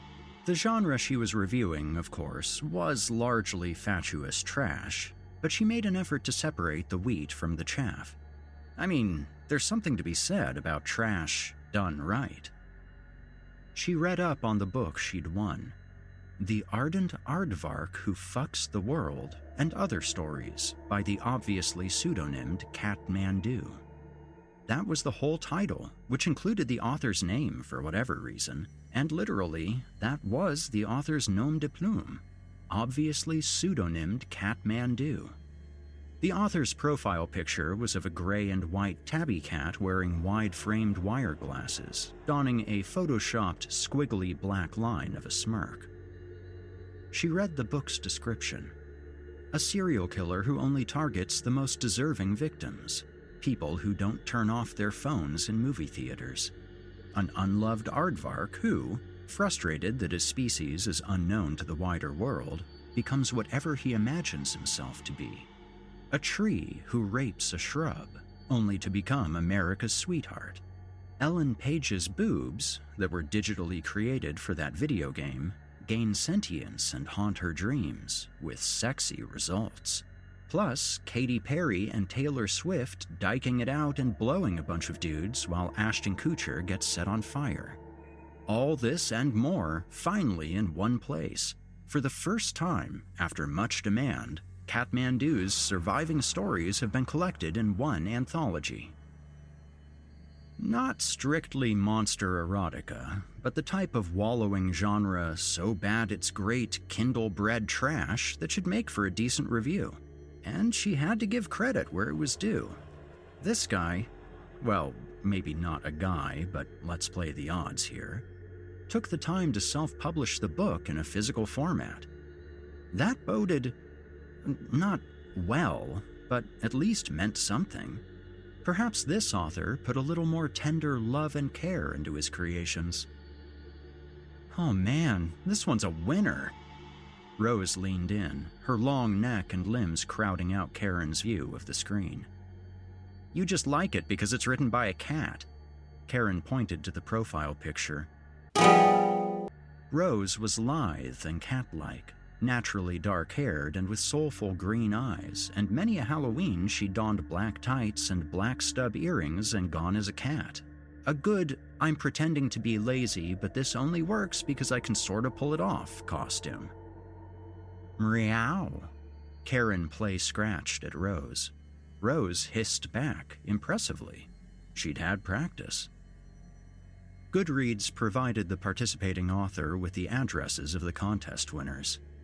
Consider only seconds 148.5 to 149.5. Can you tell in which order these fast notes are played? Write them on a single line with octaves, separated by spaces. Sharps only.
G#4 F3 B3 G3